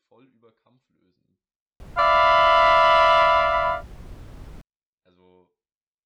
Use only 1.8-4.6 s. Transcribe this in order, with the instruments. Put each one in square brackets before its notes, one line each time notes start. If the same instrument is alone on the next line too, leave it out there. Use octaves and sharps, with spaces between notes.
[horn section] D5 E5 F5 B5